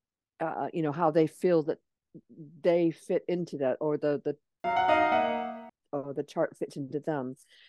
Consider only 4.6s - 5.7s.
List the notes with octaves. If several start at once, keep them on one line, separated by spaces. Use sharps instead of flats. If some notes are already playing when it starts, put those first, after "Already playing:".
F#3 F5
F#5
D#4 D#5 F5
A#3 E5 F#5